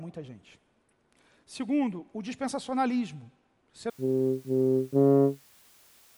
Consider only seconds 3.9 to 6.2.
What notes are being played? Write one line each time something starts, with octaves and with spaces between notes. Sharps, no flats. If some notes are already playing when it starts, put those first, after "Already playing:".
C3
C3
C#3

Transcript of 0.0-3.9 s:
muita gente. Segundo, o dispensacionalismo. Você